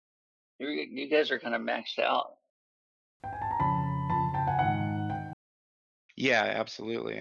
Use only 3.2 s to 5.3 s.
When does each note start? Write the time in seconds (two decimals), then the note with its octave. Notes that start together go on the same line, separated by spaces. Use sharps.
3.24 G5
3.33 G#5
3.42 A5
3.51 A#5
3.59 F2 C#3 F3 A5 B5
4.10 F2 C#3 F3 A5 B5
4.34 G5 A5
4.47 F#5 G#5
4.59 G#2 D#3 F#5
5.10 D#3 G5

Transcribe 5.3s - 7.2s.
yeah, absolutely.